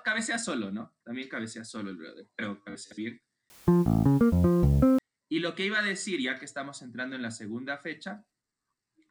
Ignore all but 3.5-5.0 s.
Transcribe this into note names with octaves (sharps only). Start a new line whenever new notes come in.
F3
A1
C#3
A#3
F2
F3
C#2
C4